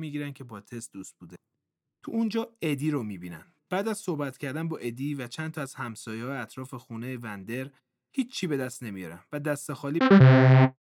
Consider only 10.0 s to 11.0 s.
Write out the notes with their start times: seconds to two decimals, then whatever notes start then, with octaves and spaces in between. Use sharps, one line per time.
10.01 C4
10.10 G3
10.20 C3